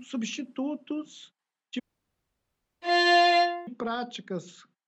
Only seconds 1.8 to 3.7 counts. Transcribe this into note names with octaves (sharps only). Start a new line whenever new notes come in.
F4 F5